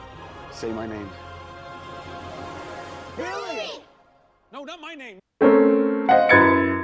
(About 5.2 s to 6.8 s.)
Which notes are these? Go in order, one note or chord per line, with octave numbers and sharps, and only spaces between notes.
A3 C4 C#4 A#4
C5 D#5 F5 F#5
F#2 E4 B4 G#6 A6 C#7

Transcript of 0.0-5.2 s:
Say my name. No, not my name.